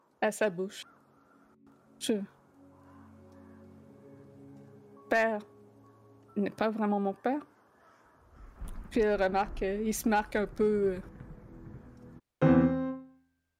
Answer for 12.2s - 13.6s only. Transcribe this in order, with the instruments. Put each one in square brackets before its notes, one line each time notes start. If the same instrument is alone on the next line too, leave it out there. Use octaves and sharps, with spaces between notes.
[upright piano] E2 C3 E3 C4 C5